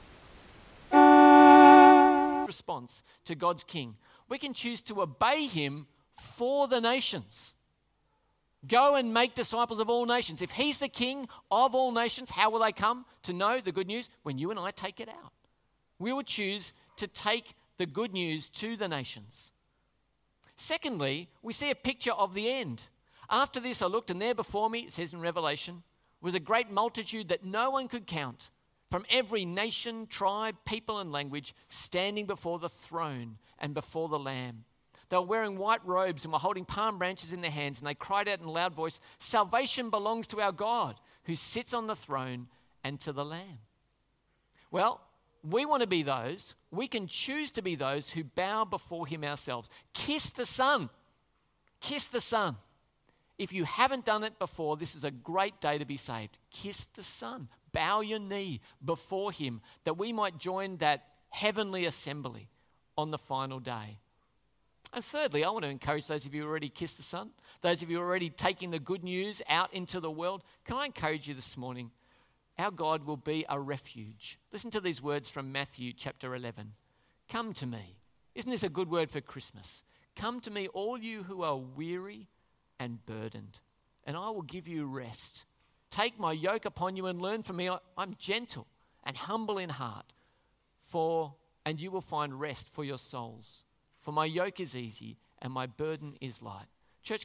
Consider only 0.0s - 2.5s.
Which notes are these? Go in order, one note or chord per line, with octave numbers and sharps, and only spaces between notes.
D4 F#4